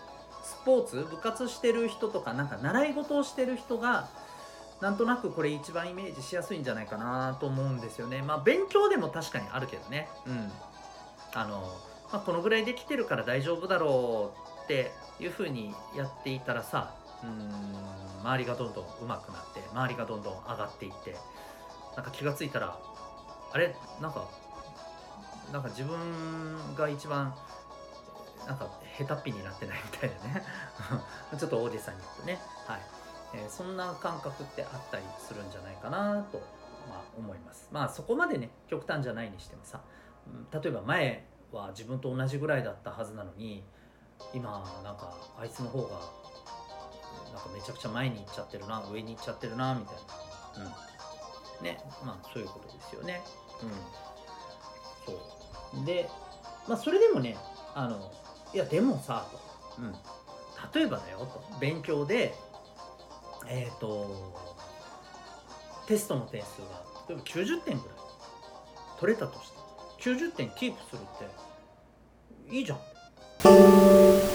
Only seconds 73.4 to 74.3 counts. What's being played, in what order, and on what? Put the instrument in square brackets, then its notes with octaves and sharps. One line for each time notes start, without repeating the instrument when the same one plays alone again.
[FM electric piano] G3 G#3 F#4 A4 D5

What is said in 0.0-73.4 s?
スポーツ部活してる人とかなんか習い事をしてる人がなんとなくこれ一番イメージしやすいんじゃないかなと思うんですよね。まあ勉強でも確かにあるけどね。うん。あの、まあ、このぐらいできてるから大丈夫だろうっていう風にやっていたらさうん周りがどんどん上手くなって周りがどんどん上がっていってなんか気が付いたらあれ？なんかなんか自分が一番なんか下手っぴになってないみたいなね。ちょっと大げさんに言うとね。はい。えー、そんな感覚ってあったりするんじゃないかなと、まあ、思います。まあそこまでね極端じゃないにしてもさ例えば前は自分と同じぐらいだったはずなのに今なんかあいつの方がなんかめちゃくちゃ前に行っちゃってるな上に行っちゃってるなみたいな。うん。ねまあそういうことですよね。うん。そう。でまあそれでもねあのいやでもさと、うん、例えばだよと勉強でえっ、ー、と テストの点数が例えば90点ぐらい 取れたとして 90点キープするっていいじゃん